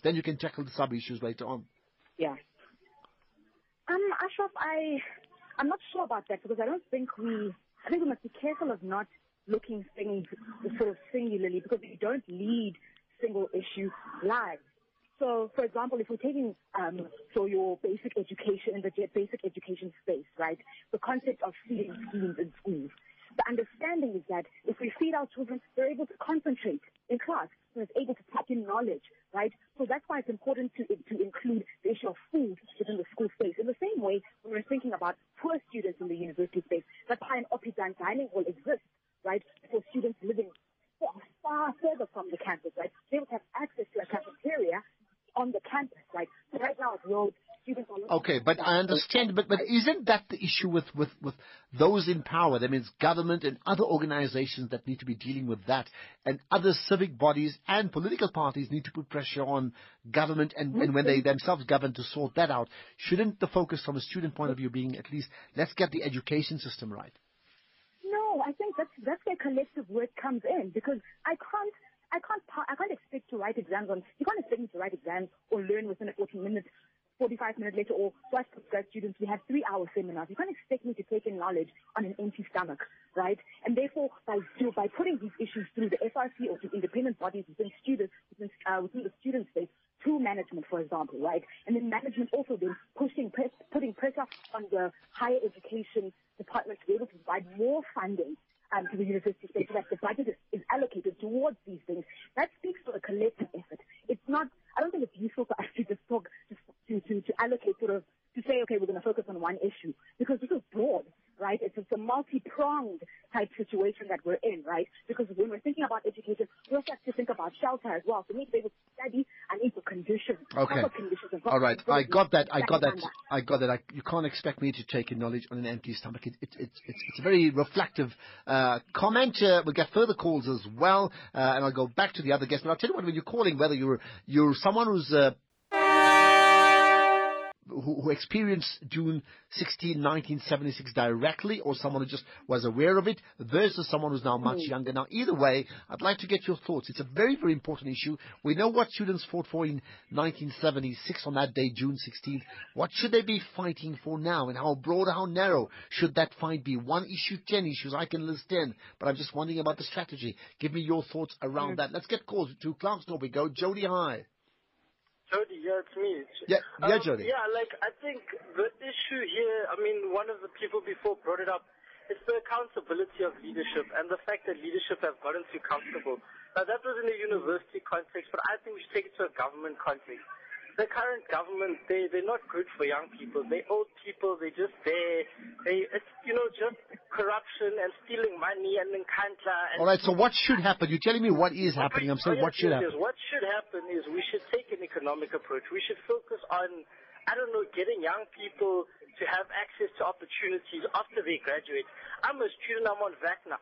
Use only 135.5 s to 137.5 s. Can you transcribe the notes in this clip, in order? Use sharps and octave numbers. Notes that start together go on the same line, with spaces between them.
D#4 G4 D5